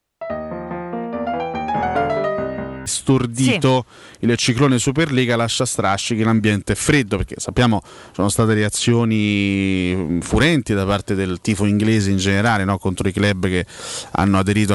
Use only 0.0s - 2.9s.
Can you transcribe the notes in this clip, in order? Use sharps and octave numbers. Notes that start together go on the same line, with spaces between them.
E5
D#2 D#5
F3
F3
A#3
E2 D5
F5
E3
G5
D#2 G5
G#5
E1
F#5
D3 F5
E5
G3
D#5
C2
C2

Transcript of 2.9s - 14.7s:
stordito, il ciclone Superliga lascia strascichi, l'ambiente è freddo, perché sappiamo sono state reazioni mm, furenti da parte del tifo inglese in generale no? contro i club che hanno aderito